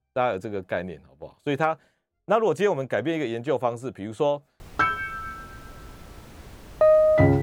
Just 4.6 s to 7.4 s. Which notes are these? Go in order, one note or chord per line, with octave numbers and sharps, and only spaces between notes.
E6 G6 C#7
D#5
C#2 C#3 B6